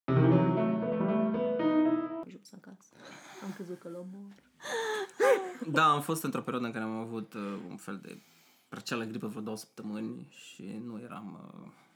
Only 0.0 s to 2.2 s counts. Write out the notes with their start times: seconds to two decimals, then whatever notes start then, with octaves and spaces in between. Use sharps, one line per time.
0.08 C3
0.16 D#3
0.24 E3
0.32 F#3
0.57 A3
0.82 B3
0.92 A3
1.00 G3
1.08 A3
1.34 B3
1.59 D#4
1.85 E4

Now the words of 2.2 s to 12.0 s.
ajuns acasă. Am crezut că l omor. Da, am fost într-o perioadă în care am avut uh, un fel de prăceală gripă vreo două săptămâni și nu eram... Uh,